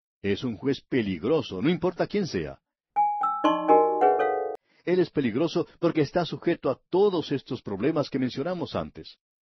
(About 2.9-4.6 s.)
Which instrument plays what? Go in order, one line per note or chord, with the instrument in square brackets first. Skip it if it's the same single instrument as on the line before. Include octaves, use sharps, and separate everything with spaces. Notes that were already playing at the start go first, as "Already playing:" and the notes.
[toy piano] G#5
G5 E6
D#4 D5 D#5 A5 C6 C#6
F#4 G4 A#4 D#5 G#5
G#4 B4 C#5 E5 F#5
A4 C#5 F5